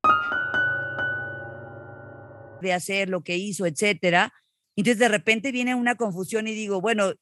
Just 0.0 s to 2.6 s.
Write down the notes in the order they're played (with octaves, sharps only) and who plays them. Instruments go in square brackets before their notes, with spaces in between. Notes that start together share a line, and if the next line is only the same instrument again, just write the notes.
[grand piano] D#6
F6
F#6
F#6
F#6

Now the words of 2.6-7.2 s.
de hacer lo que hizo, etcétera. Entonces de repente viene una confusión y digo, bueno,